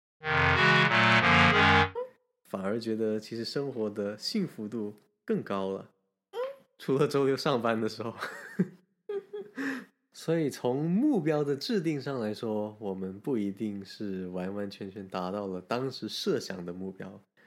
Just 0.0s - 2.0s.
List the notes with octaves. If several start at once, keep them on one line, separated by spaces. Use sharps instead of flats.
F2 C3 D#3
C#3 E3 G#3 F#4
A#2 F#3 A3
F#2 D3 F3 A#3
F#2 D#3 G#3 C#4 G#4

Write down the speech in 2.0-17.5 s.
反而觉得其实生活的幸福度更高了。除了周六上班的时候，所以从目标的制定上来说，我们不一定是完完全全达到了当时设想的目标，